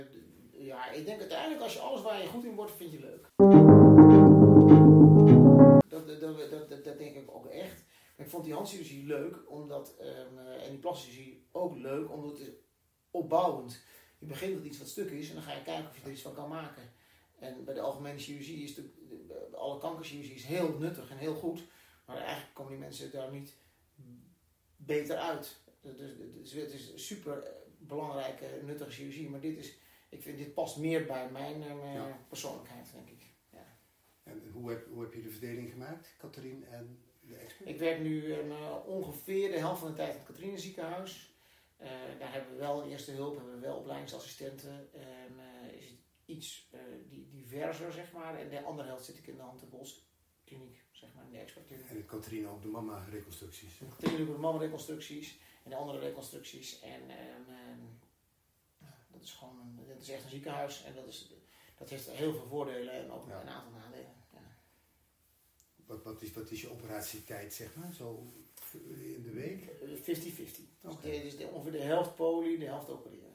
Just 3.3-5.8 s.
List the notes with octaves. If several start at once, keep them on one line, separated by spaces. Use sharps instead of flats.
G3
D#3
G#2
G#2
D#3
G3
D#3
G#2
D#3
D#3
D#3
D#3
G#3
B2
C#4
C#4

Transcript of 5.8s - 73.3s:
Dat, dat, dat, dat, dat denk ik ook echt. Maar ik vond die handchirurgie leuk, omdat, um, en die plastische ook leuk, omdat het is opbouwend. Je begint met iets wat stuk is en dan ga je kijken of je er iets van kan maken. En bij de algemene chirurgie is de, alle kankerchirurgie is heel nuttig en heel goed. Maar eigenlijk komen die mensen daar niet beter uit. Dus, dus, het is super belangrijke, nuttige chirurgie. Maar dit is, ik vind dit past meer bij mijn uh, persoonlijkheid, denk ik. Ja. En hoe heb, hoe heb je de verdeling gemaakt, Katrien en de expert? Ik werk nu uh, ongeveer de helft van de tijd in het Katrien ziekenhuis. Uh, daar hebben we wel eerste hulp, hebben we wel opleidingsassistenten. is het iets die, diverser, zeg maar. En de andere helft zit ik in de Hand kliniek, zeg maar, in de expertkliniek. En Katrien ook de mama-reconstructies? Katrien ook de mama-reconstructies en de andere reconstructies. En um, dat is gewoon een, dat is echt een ziekenhuis en dat, is, dat heeft heel veel voordelen en ook ja. een aantal nadelen. Ja. Wat, wat, is, wat is je operatietijd, zeg maar, zo in de week? 50-50. Okay. Dus, dus ongeveer de helft poli, de helft opereren.